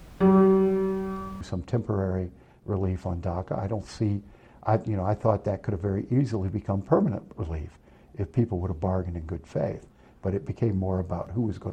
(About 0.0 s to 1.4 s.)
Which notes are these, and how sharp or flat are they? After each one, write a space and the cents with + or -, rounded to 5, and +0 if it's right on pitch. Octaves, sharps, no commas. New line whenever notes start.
G3 -40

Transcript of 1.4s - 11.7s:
some temporary relief on DACA. I don't see, I, you know, I thought that could have very easily become permanent relief if people would have bargained in good faith. But it became more about who was going